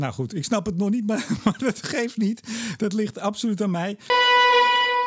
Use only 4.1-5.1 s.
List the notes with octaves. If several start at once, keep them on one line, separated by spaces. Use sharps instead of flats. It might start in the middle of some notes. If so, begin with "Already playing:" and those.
Already playing: B4
B4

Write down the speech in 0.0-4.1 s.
Nou goed, ik snap het nog niet, maar, maar dat geeft niet. Dat ligt absoluut aan mij.